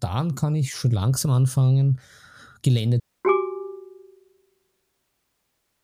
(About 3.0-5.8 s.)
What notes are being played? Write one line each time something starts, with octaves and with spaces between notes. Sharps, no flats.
F#4 G4 G#5 D6